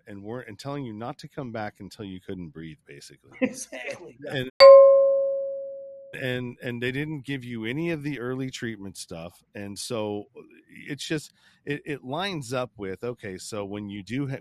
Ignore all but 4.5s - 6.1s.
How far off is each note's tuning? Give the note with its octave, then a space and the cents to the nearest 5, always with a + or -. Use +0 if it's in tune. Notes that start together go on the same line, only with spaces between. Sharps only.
C#5 -20 C6 +20